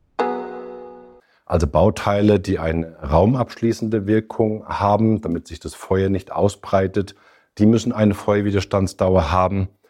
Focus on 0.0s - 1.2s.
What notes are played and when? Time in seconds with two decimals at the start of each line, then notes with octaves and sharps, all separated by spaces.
0.19 F#3 B3 G#4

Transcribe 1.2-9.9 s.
Also Bauteile, die eine raumabschließende Wirkung haben, damit sich das Feuer nicht ausbreitet, die müssen eine Feuerwiderstandsdauer haben.